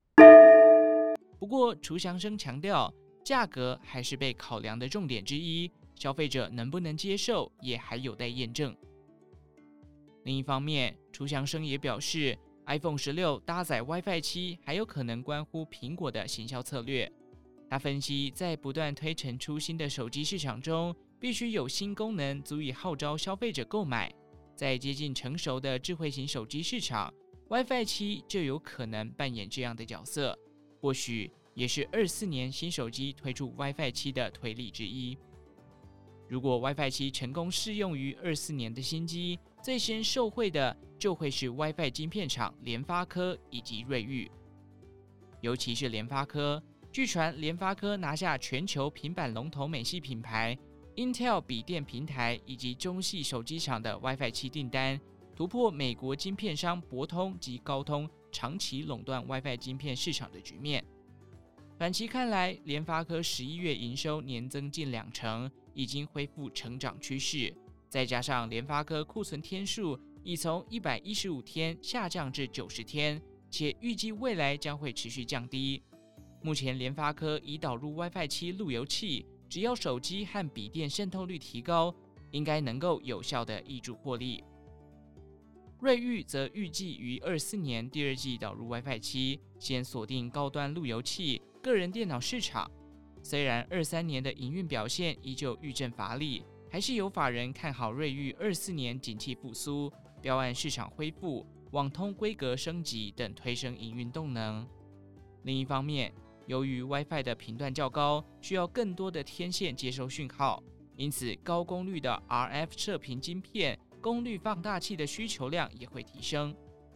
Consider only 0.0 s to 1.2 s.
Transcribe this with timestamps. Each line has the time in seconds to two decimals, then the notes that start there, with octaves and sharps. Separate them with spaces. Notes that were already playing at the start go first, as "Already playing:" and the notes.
0.18 D#4 A4 E5